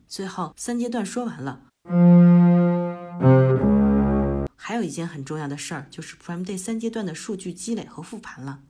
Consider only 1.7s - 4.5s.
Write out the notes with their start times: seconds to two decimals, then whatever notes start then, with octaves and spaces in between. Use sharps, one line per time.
1.89 F3
3.21 C3
3.59 C#2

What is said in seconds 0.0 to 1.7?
最后三阶段说完了。